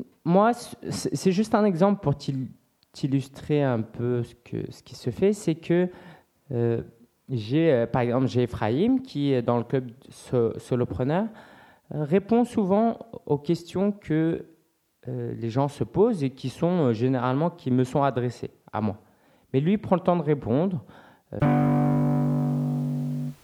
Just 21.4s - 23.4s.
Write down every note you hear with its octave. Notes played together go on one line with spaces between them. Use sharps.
D3 B3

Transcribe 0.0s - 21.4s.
moi, c'est juste un exemple pour t'illustrer un peu ce, qui se fait, c'est que euh, j'ai, euh, par exemple, j'ai Ephraim qui, dans le club solopreneur, répond souvent aux questions que les gens se posent et qui sont généralement qui me sont adressées à moi. Mais lui prend le temps de répondre.